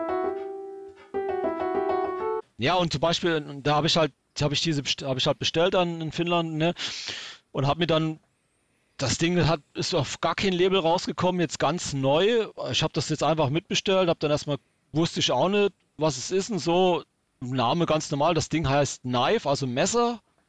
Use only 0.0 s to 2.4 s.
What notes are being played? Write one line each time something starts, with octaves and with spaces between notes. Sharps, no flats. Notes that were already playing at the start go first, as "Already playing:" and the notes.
Already playing: E4
F#4
G4
G4
F#4
E4
F#4
G4
F#4
F#4
A4